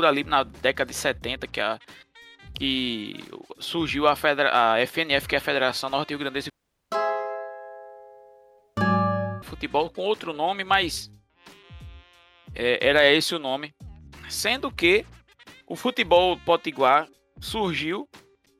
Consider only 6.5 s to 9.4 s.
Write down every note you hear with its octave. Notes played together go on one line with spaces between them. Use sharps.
G#4 C5 E5
G#2 F#3 D5 G#5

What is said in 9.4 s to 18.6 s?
Futebol, com outro nome, mas é, era esse o nome. Sendo que o futebol potiguar surgiu